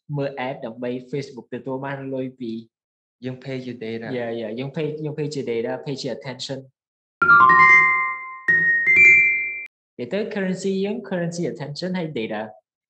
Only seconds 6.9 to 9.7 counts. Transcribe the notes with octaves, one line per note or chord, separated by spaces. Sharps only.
F6
D6
C6
A#6
C7
C7
A#6
C7
D7
C7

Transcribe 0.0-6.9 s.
មើល ad ដើម្បី Facebook ទទួលបានលុយពី យើង pay ជា data yeah yeah យើង pay យើង pay ជា data pay ជា attention